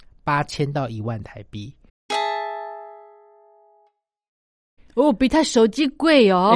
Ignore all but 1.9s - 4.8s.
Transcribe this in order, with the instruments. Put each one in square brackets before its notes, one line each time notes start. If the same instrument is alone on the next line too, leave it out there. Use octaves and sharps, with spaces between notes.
[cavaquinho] G#4 E5 A5